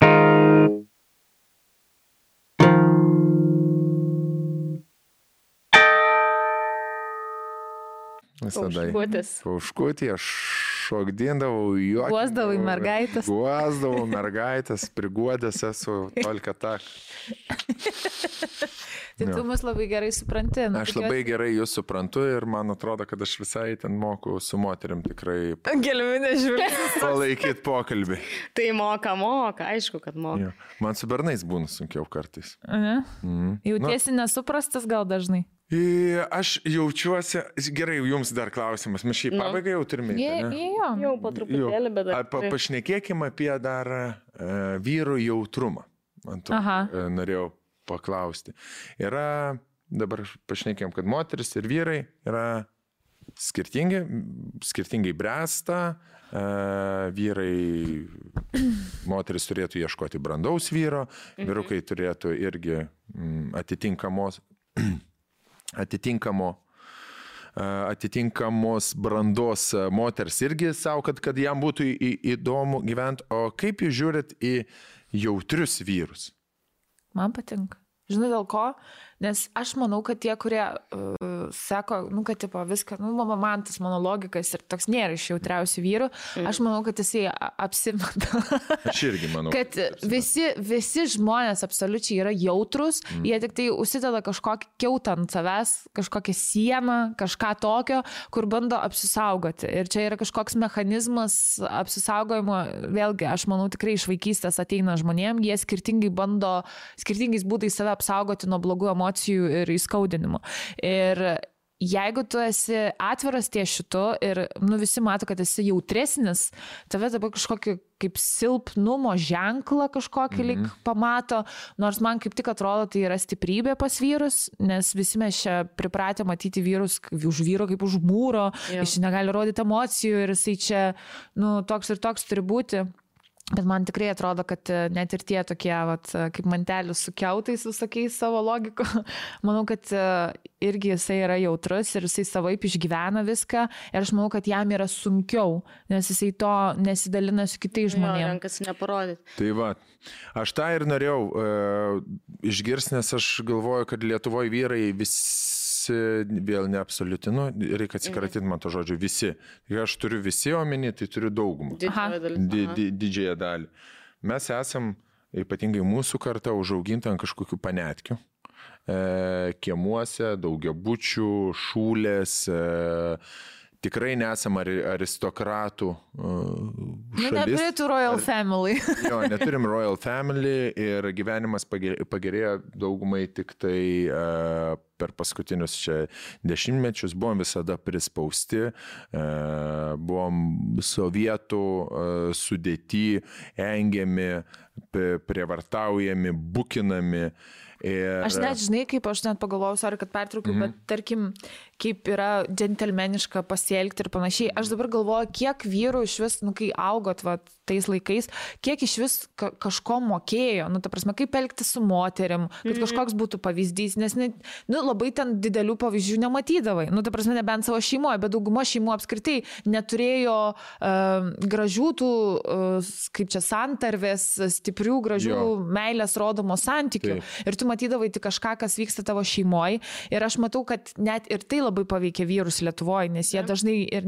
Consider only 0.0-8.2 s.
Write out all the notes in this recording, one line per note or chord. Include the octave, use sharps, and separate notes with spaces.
G#2 D#3 D#4 F4
D#3 F3
A4 D#5 G5 A5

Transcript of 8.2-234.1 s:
visada. Pauškutį, aš šokdindavau, juokindavau. Guosdavau mergaitės. Guosdavau mergaitės, priguodęs esu tolka tak. tai tu mus labai gerai supranti. Nu, aš labai gerai jūs suprantu ir man atrodo, kad aš visai ten moku su moterim tikrai. Gelminė žvilgsnis. Palaikyti pokalbį. tai moka, moka, aišku, kad moka. Ja. Man su bernais būna sunkiau kartais. Mhm. Jautiesi nu. nesuprastas gal dažnai? Aš jaučiuosi, gerai, jums dar klausimas, mes šį pabaigą jau turime. Jo, jau po truputėlį, bet dar. Pa, pašnekėkime apie dar uh, vyrų jautrumą. To uh, norėjau paklausti. Yra, dabar pašnekėm, kad moteris ir vyrai yra skirtingi, skirtingai bręsta, uh, vyrai, moteris turėtų ieškoti brandaus vyro, mhm. vyrukai turėtų irgi mm, atitinkamos atitinkamo atitinkamos brandos moters irgi savo, kad, kad jam būtų į, įdomu gyventi. O kaip jūs žiūrit į jautrius vyrus? Man patinka. Žinai dėl ko? Nes aš manau, kad tie, kurie uh, sako, nu, kad tipo viską, nu, mama, man tas mano logikas ir toks nėra iš jautriausių vyrų, mm. aš manau, kad jisai apsimeta. aš irgi manau. Kad visi, visi žmonės absoliučiai yra jautrus, mm. jie tik tai užsideda kažkokį keutą ant savęs, kažkokią sieną, kažką tokio, kur bando apsisaugoti. Ir čia yra kažkoks mechanizmas apsisaugojimo, vėlgi, aš manau, tikrai iš vaikystės ateina žmonėm, jie skirtingai bando, skirtingais būdais save apsaugoti nuo blogų emocijų ir įskaudinimų. Ir jeigu tu esi atviras ties šitu ir nu, visi mato, kad esi jautresnis, tave dabar kažkokį kaip silpnumo ženklą kažkokį mm -hmm. lik pamato, nors man kaip tik atrodo tai yra stiprybė pas vyrus, nes visi mes čia pripratę matyti vyrus už vyro kaip už mūro, yeah. jis negali rodyti emocijų ir jisai čia, nu, toks ir toks turi būti. Bet man tikrai atrodo, kad e, net ir tie tokie, vat, e, kaip mantelis su keutais visokiais savo logiko, manau, kad e, irgi jisai yra jautrus ir jisai savaip išgyvena viską ir aš manau, kad jam yra sunkiau, nes jisai to nesidalina su kitais žmonėmis. Rankas neparodyti. Tai va, aš tą ir norėjau uh, išgirsti, nes aš galvoju, kad Lietuvoje vyrai visi visi, vėl neabsoliutinu, reikia atsikratyti man to žodžio visi. Kai aš turiu visi omeny, tai turiu daugumą. Di, di, didžiąją dalį. Mes esam, ypatingai mūsų karta, užauginta ant kažkokių panetkių. E, kiemuose, daugiabučių, šūlės. E, tikrai nesam aristokratų šalis. Nu, Neturėtų Royal Family. jo, neturim Royal Family ir gyvenimas pagerėjo daugumai tik tai uh, per paskutinius čia dešimtmečius buvom visada prispausti, uh, buvom sovietų sudėti, engiami, prievartaujami, bukinami. Ir... Aš net žinai, kaip aš net pagalvojau, sorry, kad pertraukiu, mm -hmm. bet tarkim, kaip yra džentelmeniška pasielgti ir panašiai. Aš dabar galvoju, kiek vyrų iš vis, nu, kai augot va, tais laikais, kiek iš vis ka kažko mokėjo, nu, ta prasme, kaip elgtis su moterim, kad mhm. kažkoks būtų pavyzdys, nes, ne, nu, labai ten didelių pavyzdžių nematydavai. Nu, ta prasme, nebent savo šeimoje, bet dauguma šeimų apskritai neturėjo uh, gražių tų, uh, kaip čia, santarvės, stiprių, gražių jo. meilės rodomos santykių. Taip. Ir tu matydavai tik kažką, kas vyksta tavo šeimoje. Ir aš matau, kad net ir tai labai paveikia vyrus Lietuvoje, nes jie dažnai ir